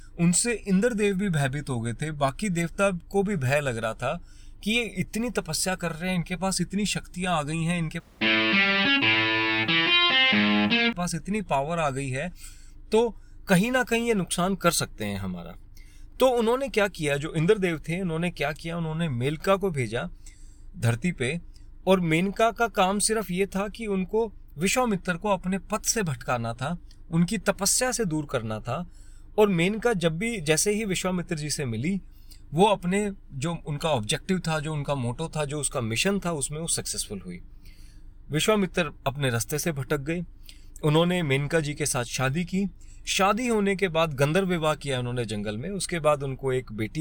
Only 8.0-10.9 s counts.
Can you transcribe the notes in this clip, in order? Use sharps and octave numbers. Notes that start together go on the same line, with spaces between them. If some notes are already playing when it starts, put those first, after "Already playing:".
A2
G3
C#4
A2
E3
F4
C4
G#2
A#3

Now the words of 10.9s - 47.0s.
पास इतनी पावर आ गई है तो कहीं ना कहीं ये नुकसान कर सकते हैं हमारा। तो उन्होंने क्या किया, जो इंद्रदेव थे, उन्होंने क्या किया, उन्होंने मेलका को भेजा धरती पे, और मेनका का काम सिर्फ़ ये था कि उनको विश्वामित्र को अपने पद से भटकाना था, उनकी तपस्या से दूर करना था, और मेनका जब भी, जैसे ही विश्वामित्र जी से मिली वो अपने जो उनका ऑब्जेक्टिव था, जो उनका मोटो था, जो उसका मिशन था, उसमें वो सक्सेसफुल हुई। विश्वामित्र अपने रास्ते से भटक गए। उन्होंने मेनका जी के साथ शादी की। शादी होने के बाद गंधर्व विवाह किया उन्होंने जंगल में। उसके बाद उनको एक बेटी